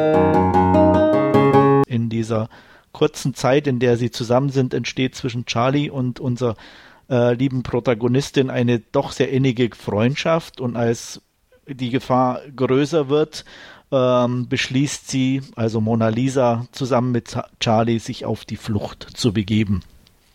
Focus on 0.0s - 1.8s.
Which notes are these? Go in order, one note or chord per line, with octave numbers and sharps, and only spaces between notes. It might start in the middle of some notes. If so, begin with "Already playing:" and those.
Already playing: D#3
F#2
F#2
F#2
D#4
D#4
C#3
C#3
C#3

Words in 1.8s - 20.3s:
In dieser kurzen Zeit, in der sie zusammen sind, entsteht zwischen Charlie und unser äh, lieben Protagonistin eine doch sehr innige Freundschaft und als die Gefahr größer wird, ähm, beschließt sie, also Mona Lisa, zusammen mit Charlie sich auf die Flucht zu begeben.